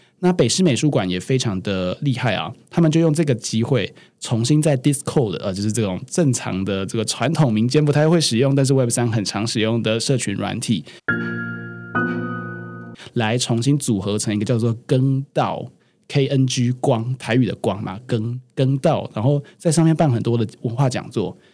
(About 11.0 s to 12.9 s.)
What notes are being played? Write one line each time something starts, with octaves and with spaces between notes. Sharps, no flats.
A#2 F3 A#3 F6 G#6
A#2 F3 B3 D#6 F#6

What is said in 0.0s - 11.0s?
那北师美术馆也非常的厉害啊，他们就用这个机会重新在 Discord，呃，就是这种正常的这个传统民间不太会使用，但是 Web 三很常使用的社群软体，